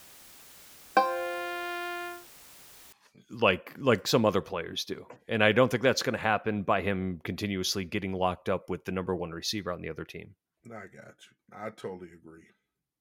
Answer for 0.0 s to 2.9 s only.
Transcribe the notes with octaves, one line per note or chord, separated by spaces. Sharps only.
F4 C5 G5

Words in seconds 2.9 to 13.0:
like like some other players do. And I don't think that's going to happen by him continuously getting locked up with the number 1 receiver on the other team. I got you. I totally agree.